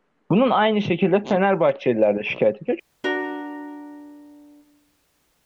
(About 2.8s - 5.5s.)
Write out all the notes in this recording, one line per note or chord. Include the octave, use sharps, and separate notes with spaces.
D4 F#4 A#4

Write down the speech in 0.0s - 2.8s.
Bunun aynı şekilde Fenerbahçeliler de şikayet ediyor.